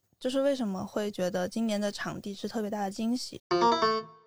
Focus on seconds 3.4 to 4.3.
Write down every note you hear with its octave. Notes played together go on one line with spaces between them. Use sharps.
F3
A#3
E4
A3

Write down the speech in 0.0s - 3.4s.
就是为什么会觉得今年的场地是特别大的惊喜？